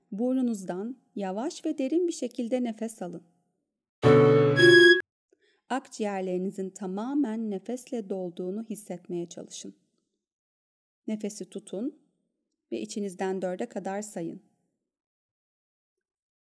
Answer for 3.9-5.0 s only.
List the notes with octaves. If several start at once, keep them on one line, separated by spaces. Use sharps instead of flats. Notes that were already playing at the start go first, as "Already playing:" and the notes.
B2 D3 C#4 A4
F4 F#4 G#6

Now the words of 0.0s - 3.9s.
burnunuzdan yavaş ve derin bir şekilde nefes alın.